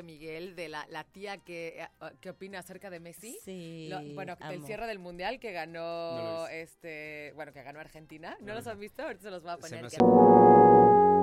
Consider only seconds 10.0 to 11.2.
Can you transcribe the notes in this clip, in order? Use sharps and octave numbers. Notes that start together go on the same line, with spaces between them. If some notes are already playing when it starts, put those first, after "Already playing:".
Already playing: A#1 A#2 F#3 B3
G#4
F#2